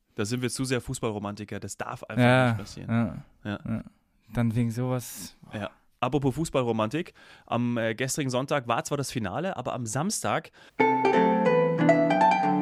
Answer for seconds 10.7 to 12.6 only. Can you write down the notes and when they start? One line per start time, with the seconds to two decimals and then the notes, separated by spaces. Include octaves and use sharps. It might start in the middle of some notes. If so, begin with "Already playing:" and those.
10.80 C3 A4
11.05 G4
11.13 F#3 A3 C4 A4
11.45 E2 B4
11.78 C3 E3 B3 D4
11.89 E5
12.10 F#2 G5
12.21 A5
12.31 G5
12.43 D3 F#3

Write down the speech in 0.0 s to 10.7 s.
Da sind wir zu sehr Fußballromantiker, das darf einfach ja, nicht passieren. Ja, ja. Dann wegen sowas. Ja. Apropos Fußballromantik, am äh, gestrigen Sonntag war zwar das Finale, aber am Samstag,